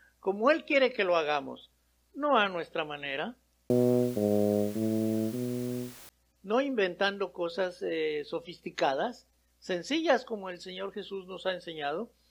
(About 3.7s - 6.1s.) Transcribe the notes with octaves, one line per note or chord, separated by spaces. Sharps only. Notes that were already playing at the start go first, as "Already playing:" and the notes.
Already playing: B2
G#2
A2
B2